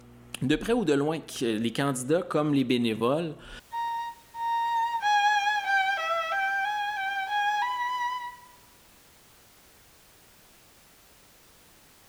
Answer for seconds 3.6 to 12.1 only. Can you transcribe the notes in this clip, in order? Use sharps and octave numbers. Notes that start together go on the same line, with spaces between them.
A#5
A#5
G#5
G5
E5
G5
G#5
G5
G#5
B5